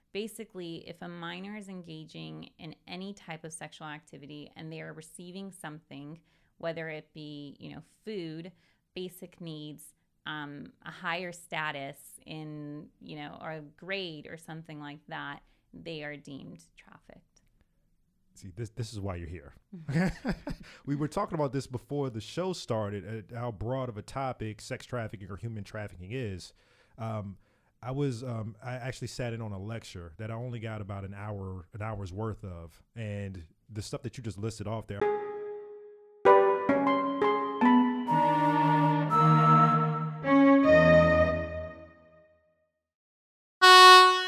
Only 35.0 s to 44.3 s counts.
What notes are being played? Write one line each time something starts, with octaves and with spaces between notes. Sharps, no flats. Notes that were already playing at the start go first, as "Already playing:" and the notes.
G#4
G4 B4 D5
C#4
C6
G#4 C6
B3 A5 B5
D#3 D4 A#5
D#3 A#3 E6
C#4
E2 D#5
F#4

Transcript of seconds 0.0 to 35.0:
Basically, if a minor is engaging in any type of sexual activity and they are receiving something, whether it be, you know, food, basic needs, um, a higher status in, you know, or a grade or something like that, they are deemed trafficked. See, this this is why you're here. we were talking about this before the show started. Uh, how broad of a topic sex trafficking or human trafficking is. Um, I was um, I actually sat in on a lecture that I only got about an hour an hour's worth of, and the stuff that you just listed off there,